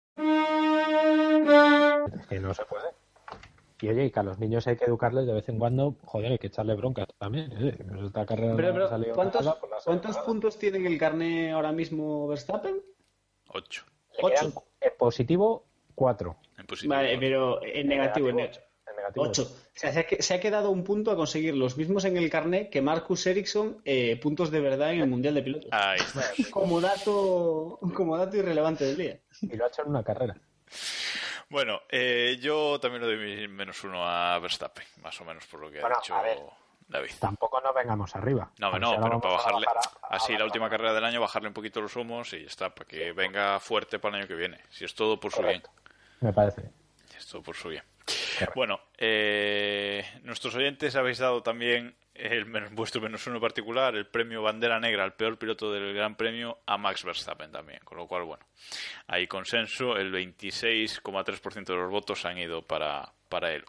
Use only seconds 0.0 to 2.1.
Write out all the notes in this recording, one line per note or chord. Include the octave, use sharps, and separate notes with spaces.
D#4
D4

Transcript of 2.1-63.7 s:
Eh, que no se puede. Y oye, y que a los niños hay que educarles de vez en cuando, joder, hay que echarle bronca también. ¿eh? Esta carrera pero, pero, ¿Cuántos, ¿cuántos puntos tiene en el carnet ahora mismo Verstappen? Ocho. En positivo, cuatro. En positivo, vale, pero en negativo, en negativo. En negativo. Ocho. O sea, se ha, quedado un punto a conseguir los mismos en el carnet que Marcus Ericsson eh, puntos de verdad en el Mundial de Pilotos. Ahí está. como, dato, como dato irrelevante del día. Y lo ha hecho en una carrera. Bueno, eh, yo también le doy menos uno a Verstappen, más o menos por lo que ha dicho David. Tampoco nos vengamos arriba. No, no, pero para bajarle, así la última carrera del año, bajarle un poquito los humos y ya está, para que venga fuerte para el año que viene. Si es todo por su bien. Me parece. es todo por su bien. Bueno, eh, nuestros oyentes habéis dado también el vuestro menos uno particular, el premio Bandera Negra al peor piloto del Gran Premio a Max Verstappen también. Con lo cual, bueno, hay consenso, el 26,3% de los votos han ido para, para él.